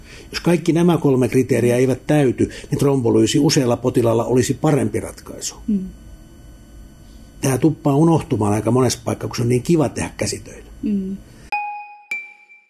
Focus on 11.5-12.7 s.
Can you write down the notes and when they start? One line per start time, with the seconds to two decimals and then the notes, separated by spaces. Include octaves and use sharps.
11.52 G#5
12.11 D7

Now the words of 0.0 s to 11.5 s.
Jos kaikki nämä kolme kriteeriä eivät täyty, niin trombolyysi useilla potilailla olisi parempi ratkaisu. Mm tämä tuppaa unohtumaan aika monessa paikassa, kun se on niin kiva tehdä käsitöitä. Mm.